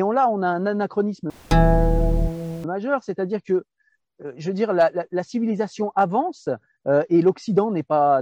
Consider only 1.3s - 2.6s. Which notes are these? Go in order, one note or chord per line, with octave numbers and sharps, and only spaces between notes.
D#1 E3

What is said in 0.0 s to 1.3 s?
on, là, on a un anachronisme